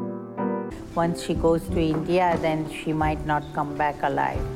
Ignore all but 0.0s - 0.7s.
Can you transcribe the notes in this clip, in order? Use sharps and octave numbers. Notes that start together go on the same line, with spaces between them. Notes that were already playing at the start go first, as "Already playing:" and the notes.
Already playing: A#2 G3 B3
A#2 G3 B3 A#4